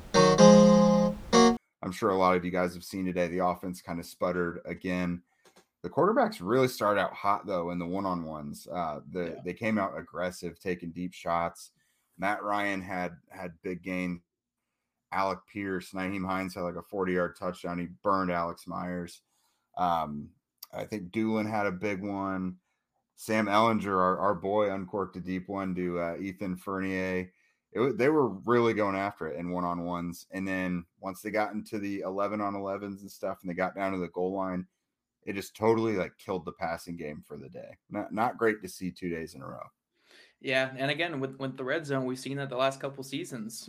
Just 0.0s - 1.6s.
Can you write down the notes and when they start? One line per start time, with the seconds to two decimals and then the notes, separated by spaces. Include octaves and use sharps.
0.14 D#3 F#3
0.38 F3 G#3
1.33 F#3 A#3